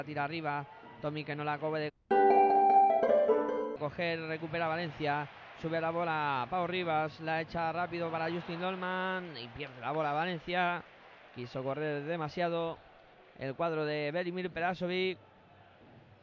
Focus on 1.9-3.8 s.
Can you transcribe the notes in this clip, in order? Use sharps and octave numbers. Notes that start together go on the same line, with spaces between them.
D4 G4 B4
G5
G5
G5
E5
C5
D5
D4 A4 B4
C5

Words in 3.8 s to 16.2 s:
coger. Recupera Valencia. Sube la bola Pau Rivas. La echa rápido para Justin Dolman. Y pierde la bola Valencia. Quiso correr demasiado. El cuadro de Belimir Perasovic.